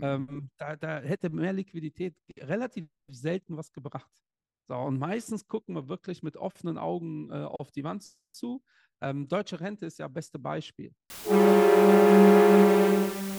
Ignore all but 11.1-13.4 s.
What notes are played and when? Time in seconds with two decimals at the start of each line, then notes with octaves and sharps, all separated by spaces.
11.28 F#3 G3 F4 G#4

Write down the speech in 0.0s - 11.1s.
Ähm, da, da, hätte mehr Liquidität relativ selten was gebracht. So, und meistens gucken wir wirklich mit offenen Augen äh, auf die Wand zu. Ähm, deutsche Rente ist ja beste Beispiel.